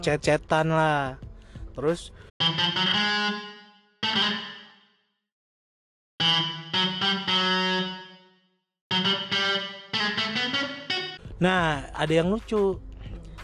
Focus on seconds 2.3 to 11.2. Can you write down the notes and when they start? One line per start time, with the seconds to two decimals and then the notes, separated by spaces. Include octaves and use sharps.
2.41 E3
2.59 F3
2.77 F#3
2.94 G#3
4.04 A3
4.16 G3
4.21 G#3
6.21 E3
6.74 F#3
7.02 G3
7.28 F#3
8.92 F#3
9.05 G3
9.32 G3
9.94 A3
10.00 G#3
10.18 A3
10.36 B3
10.54 C#4
10.90 F#4